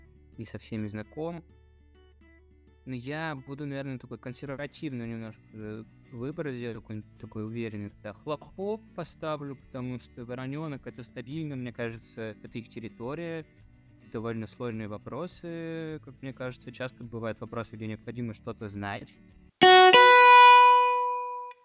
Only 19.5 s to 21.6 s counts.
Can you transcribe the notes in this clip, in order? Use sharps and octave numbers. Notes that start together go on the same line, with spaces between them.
F#4
B4